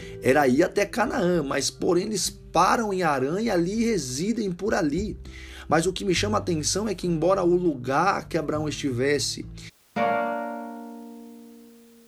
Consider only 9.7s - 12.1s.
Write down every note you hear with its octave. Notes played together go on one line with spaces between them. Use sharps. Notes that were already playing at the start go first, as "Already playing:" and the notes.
A#3 D4 A#4 C#5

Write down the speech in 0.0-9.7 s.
era ir até Canaã, mas porém eles param em Arã e ali residem por ali. Mas o que me chama a atenção é que embora o lugar que Abraão estivesse